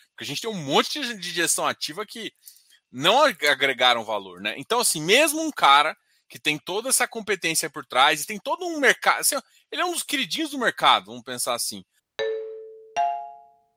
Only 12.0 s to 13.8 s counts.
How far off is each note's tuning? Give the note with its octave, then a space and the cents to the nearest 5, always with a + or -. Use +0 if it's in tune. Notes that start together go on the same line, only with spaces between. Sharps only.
A4 +0 C#5 +0
F5 +0 G#5 +0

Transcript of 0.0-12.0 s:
Porque a gente tem um monte de gestão ativa que não agregaram valor, né? Então, assim, mesmo um cara que tem toda essa competência por trás e tem todo um mercado, assim, ele é um dos queridinhos do mercado, vamos pensar assim,